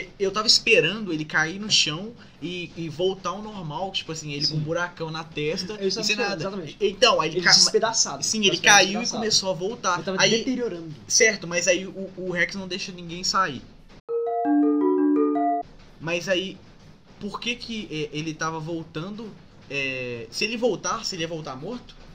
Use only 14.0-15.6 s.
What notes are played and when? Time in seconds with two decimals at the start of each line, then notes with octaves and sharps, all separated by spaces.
14.09 A#4
14.27 F5
14.45 D4
14.63 A4
14.81 F#4
14.98 D4
15.16 A4
15.35 F5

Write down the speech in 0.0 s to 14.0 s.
Eu tava esperando ele cair no chão e, e voltar ao normal, tipo assim, ele Sim. com um buracão na testa e sem nada. exatamente. Então, aí ele, Ele ca... despedaçado. Sim, ele caiu e começou a voltar. Ele tava aí, deteriorando. certo, mas aí o, o Rex não deixa ninguém sair.